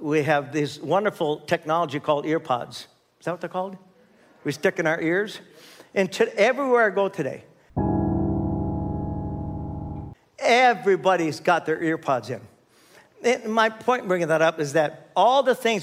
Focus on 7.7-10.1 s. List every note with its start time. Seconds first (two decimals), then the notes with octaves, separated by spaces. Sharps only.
7.77 F1 D2 A2 G3 G#5